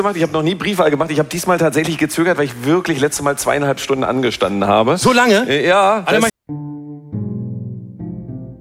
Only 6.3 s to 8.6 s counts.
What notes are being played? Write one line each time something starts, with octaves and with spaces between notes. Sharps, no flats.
D3
G#2 B2 F#3 G#3
B1 G#2 F3
A#1 C3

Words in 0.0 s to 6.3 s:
gemacht. Ich habe noch nie Briefwahl gemacht. Ich habe diesmal tatsächlich gezögert, weil ich wirklich letzte Mal zweieinhalb Stunden angestanden habe. So lange? Äh, Ja. Dann das- mache